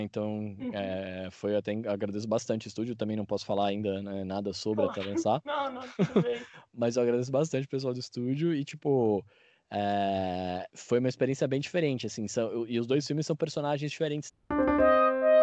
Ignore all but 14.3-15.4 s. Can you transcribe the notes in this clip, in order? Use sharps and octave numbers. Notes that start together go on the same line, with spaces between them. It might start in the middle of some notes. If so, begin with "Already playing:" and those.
D4
C4
D4
C4 D#5
D#5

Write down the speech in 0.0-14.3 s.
Então, uhum. é, foi até agradeço bastante o estúdio, também não posso falar ainda né, nada sobre até lançar. não, não, mas eu agradeço bastante o pessoal do estúdio e tipo é, foi uma experiência bem diferente, assim, são, e os dois filmes são personagens diferentes